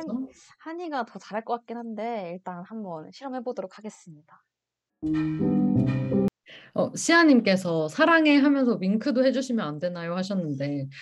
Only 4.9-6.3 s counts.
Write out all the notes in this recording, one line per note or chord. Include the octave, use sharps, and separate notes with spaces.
D#3
G3 B3 D4
C3
G3 C4